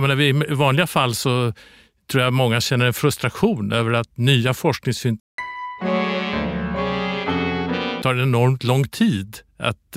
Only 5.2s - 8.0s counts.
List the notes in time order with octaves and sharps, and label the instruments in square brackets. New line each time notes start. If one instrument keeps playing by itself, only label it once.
[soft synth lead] B5 [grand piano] B6
[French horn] D3 [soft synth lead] F#3 [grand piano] G#3 F#4 [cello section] A3 G#4 C#5
[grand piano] D2 [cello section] F3 A#3
[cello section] C3 G#4 [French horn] G3 [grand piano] C#5 C#6
[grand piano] F2 A4 G7 [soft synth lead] C#4 [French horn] F#4
[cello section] F3 [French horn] G3 [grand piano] A#3 B3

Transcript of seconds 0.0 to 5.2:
menar, I vanliga fall så tror jag många känner en frustration över att nya forskningsfynd